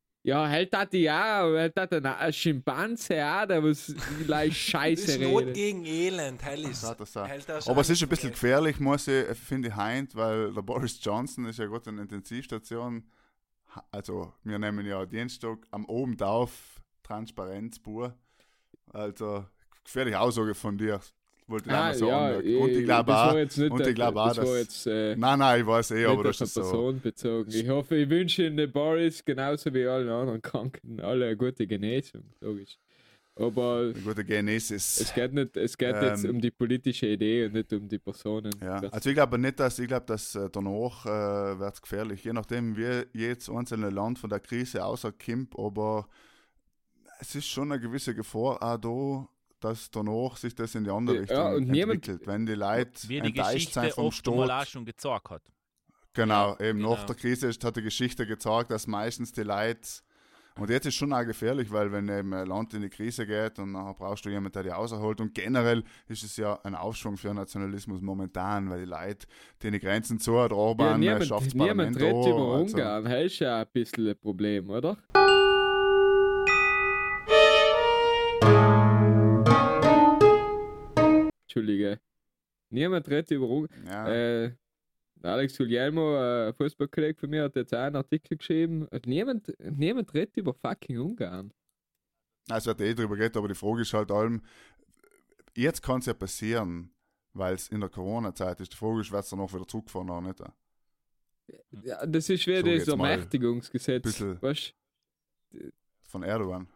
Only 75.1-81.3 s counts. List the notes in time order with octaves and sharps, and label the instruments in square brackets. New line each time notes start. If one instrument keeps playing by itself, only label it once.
[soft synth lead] G4 [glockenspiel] G#5 D6 F#6
[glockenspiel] F7
D#6 B6 D#7
[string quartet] A4 D5 D#5
A#4
[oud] A2 G#3
D#3 C#4
D4 D#4
G#4
D#4